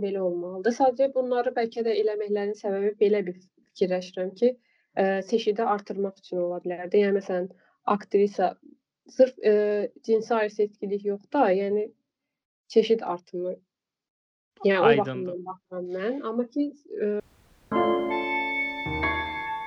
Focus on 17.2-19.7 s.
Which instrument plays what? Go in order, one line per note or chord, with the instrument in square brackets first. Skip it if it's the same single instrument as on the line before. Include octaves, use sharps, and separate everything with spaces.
[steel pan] A3 F4 [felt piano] C#4 D5 [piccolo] C6
[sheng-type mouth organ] A5 [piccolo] C#7
[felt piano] D#2
C#6 G#6 C7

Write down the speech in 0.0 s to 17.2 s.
belə olmalıdır. Sadəcə bunları bəlkə də eləməklərinin səbəbi belə bir fikirləşirəm ki, ə, e, seçidə artırmaq üçün ola bilərdi. Yəni məsələn, aktrisa sırf e, cinsi ayrıseçkilik yox da, yəni çeşid artımı. Yəni o baxımdan baxıram mən, amma ki e,